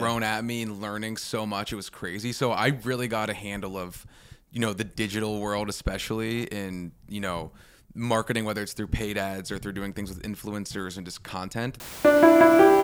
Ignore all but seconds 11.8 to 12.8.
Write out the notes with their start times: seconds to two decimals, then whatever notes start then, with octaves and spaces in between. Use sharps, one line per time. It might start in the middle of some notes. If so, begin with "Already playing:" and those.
12.05 D4
12.23 E4
12.41 E4
12.59 G4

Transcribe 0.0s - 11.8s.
thrown at me and learning so much. It was crazy. So I really got a handle of, you know, the digital world, especially in you know marketing, whether it's through paid ads or through doing things with influencers and just content.